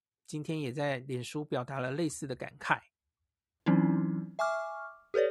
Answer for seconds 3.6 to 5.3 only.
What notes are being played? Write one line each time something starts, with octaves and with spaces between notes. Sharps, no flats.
E3 F#3 C4 C#4 D#4 E4
E5 G#5 C#6 D6 F6
G4 A4 B4 C#5 D5